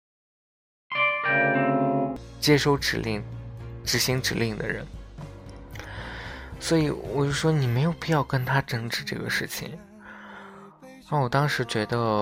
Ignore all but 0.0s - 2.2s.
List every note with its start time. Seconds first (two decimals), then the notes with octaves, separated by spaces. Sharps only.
0.92 D5 C6
1.24 D2 C#3 A#4 D5 G5
1.55 C4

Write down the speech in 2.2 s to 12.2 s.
接收指令、执行指令的人，所以我就说你没有必要跟他争执这个事情。然后我当时觉得